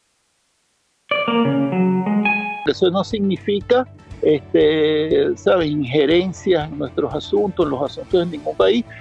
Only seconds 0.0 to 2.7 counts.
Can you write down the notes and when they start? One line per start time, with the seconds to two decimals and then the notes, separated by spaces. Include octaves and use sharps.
1.11 D5
1.28 A#3
1.45 C#3
1.72 F#3
2.06 G#3
2.25 G#5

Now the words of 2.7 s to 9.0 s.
Eso no significa este, ¿sabes? injerencias en nuestros asuntos, en los asuntos de ningún país,